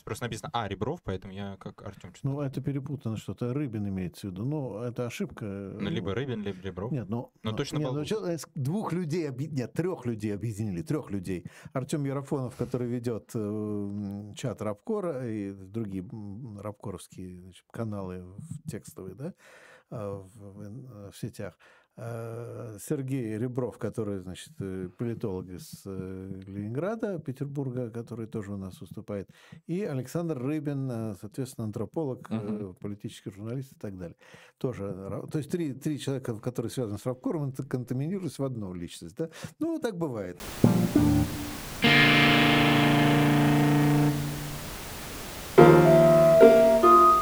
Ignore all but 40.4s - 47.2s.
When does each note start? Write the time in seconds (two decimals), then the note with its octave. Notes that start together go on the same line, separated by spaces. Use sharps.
40.63 A#2 F3 G3
40.96 D#2 A2 D4
41.84 D3 A#3
45.58 D#2 F3 A#3
45.85 E5
46.41 A#3 A#4
46.83 F4 D#6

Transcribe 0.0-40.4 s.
Просто написано А, Ребров, поэтому я как Артем. Ну, это перепутано что-то. Рыбин имеется в виду. Ну, это ошибка. Ну, либо Рыбин, либо Ребров. Нет, ну... Но, но точно нет, ну, двух людей, объ... нет, трех людей объединили, трех людей. Артем Ярофонов, который ведет э, чат Рабкора и другие рабкоровские значит, каналы текстовые, да, э, в, в, в сетях. Э, Сергей Ребров, который, значит, э, политолог из э, Ленинграда, Петербурга, который тоже у нас выступает, и Александр Рыбин, соответственно, антрополог, угу. политический журналист и так далее. Тоже, то есть три, три человека, которые связаны с Рабкором, контаминируются в одну личность. Да? Ну, так бывает.